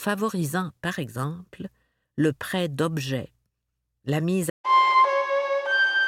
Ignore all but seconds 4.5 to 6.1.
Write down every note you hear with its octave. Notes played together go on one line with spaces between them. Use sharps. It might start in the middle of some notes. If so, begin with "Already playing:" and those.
C6
C#5
G6